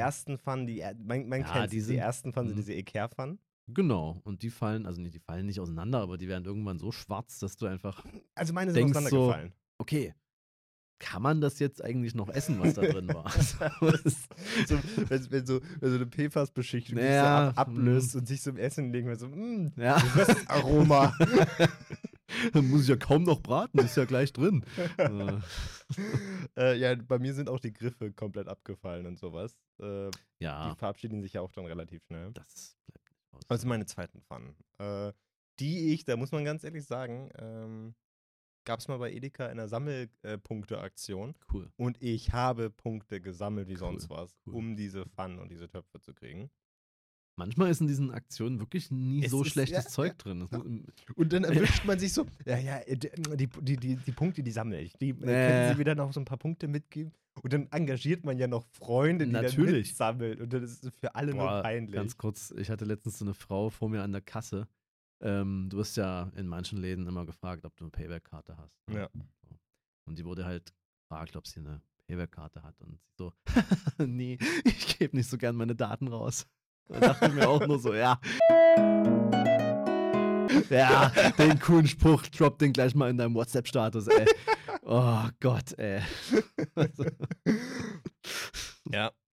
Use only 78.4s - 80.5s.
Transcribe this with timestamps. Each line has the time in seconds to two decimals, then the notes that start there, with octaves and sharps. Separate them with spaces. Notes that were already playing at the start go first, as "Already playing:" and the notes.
Already playing: E5
78.49 E4
78.77 G#3
79.05 A#2
79.32 C#4 F#5
79.45 E5
79.59 G#3 D#5
79.86 E4 F#4
80.13 G#3